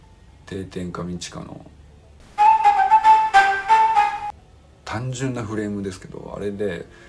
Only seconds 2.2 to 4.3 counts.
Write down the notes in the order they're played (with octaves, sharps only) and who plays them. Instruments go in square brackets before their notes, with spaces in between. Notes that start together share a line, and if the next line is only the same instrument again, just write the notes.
[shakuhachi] G#5
A5
G#5
G5
A5
A5
G5
A5
G#5